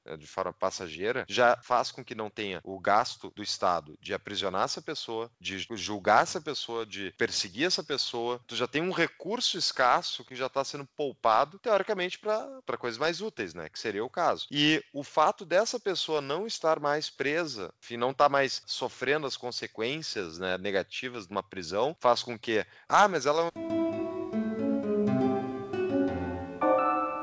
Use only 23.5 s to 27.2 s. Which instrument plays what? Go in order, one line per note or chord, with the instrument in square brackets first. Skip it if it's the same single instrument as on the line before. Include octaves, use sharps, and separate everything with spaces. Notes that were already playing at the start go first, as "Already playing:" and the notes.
[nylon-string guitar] E4
E4
F#4
A3
C#4
G#3
C3
G4
F#4
C#4
F2
[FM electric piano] D#4 C5 D5 F#5 A5 D6
E6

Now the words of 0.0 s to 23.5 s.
de forma passageira, já faz com que não tenha o gasto do Estado de aprisionar essa pessoa, de julgar essa pessoa, de perseguir essa pessoa. Tu já tem um recurso escasso que já está sendo poupado, teoricamente, para coisas mais úteis, né? Que seria o caso. E o fato dessa pessoa não estar mais presa, enfim, não estar tá mais sofrendo as consequências né, negativas de uma prisão, faz com que, ah, mas ela é um